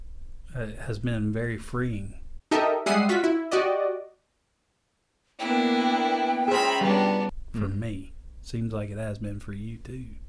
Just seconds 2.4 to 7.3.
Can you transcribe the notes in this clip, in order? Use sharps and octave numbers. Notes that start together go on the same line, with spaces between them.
D#4 G4 A4 A#4 D#5 E5
G3 G#3 E5 F#5 D#6 C7
F4 F#4 B6
E4
F#4 G4 D5 D#5
A#3 B3 D4 E4 G5
C#4 F4 G#4 C5 E5 A#5 B5
G3 B3 D4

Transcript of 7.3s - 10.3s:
for Mhm. me. Seems like it has been for you too.